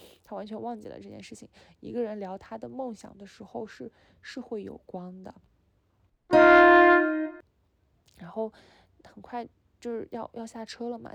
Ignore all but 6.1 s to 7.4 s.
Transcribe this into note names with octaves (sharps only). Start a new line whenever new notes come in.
D#4 F4